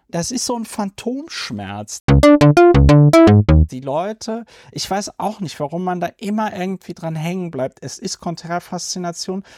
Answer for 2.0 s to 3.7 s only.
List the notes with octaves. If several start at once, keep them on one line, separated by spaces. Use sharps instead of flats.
C#2
D4
D3
F4
C#2
D3
E4
G#2
D#2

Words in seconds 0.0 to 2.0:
Das ist so ein Phantomschmerz.